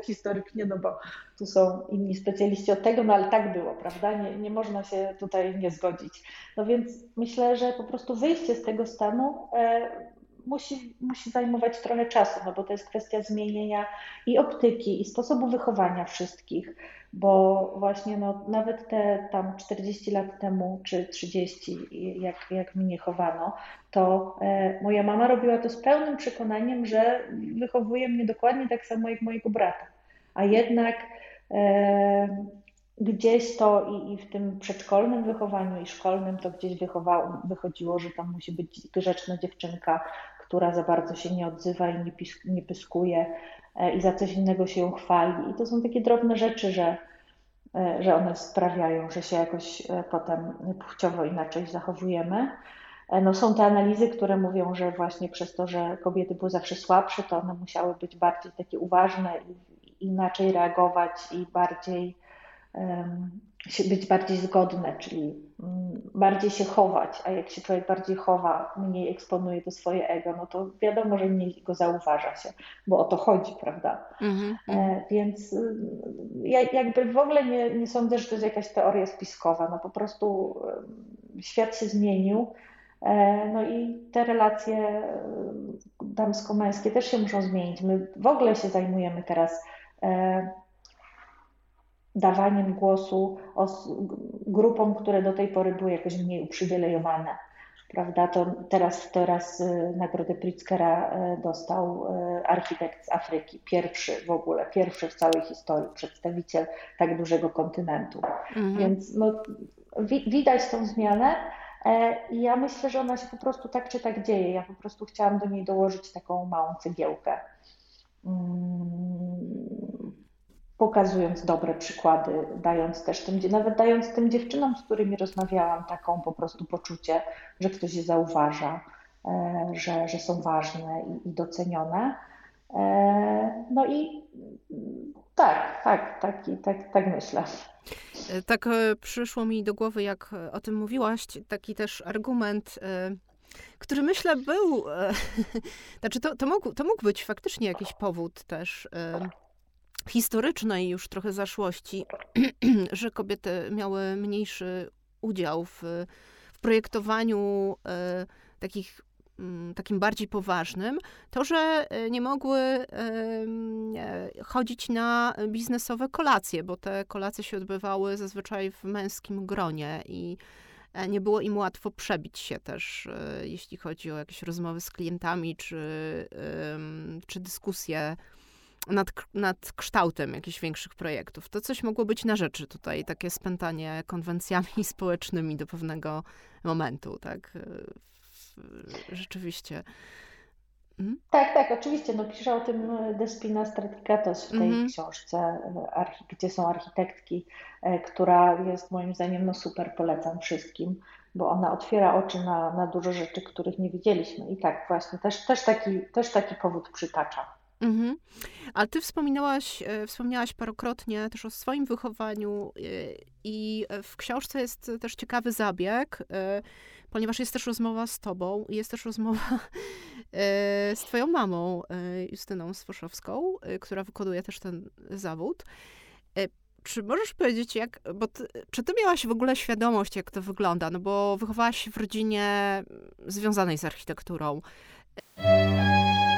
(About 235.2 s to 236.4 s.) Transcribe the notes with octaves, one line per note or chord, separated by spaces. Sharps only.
G2 G3 E5
G#5